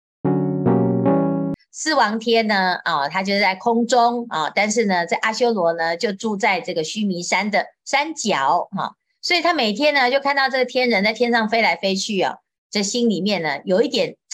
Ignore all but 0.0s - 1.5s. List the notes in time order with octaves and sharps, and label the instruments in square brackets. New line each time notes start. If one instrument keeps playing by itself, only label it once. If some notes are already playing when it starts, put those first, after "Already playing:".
[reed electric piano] D3 F#3 C#4 F#4
B2 F#3 A#3 C#4 G4
E3 G3 C#4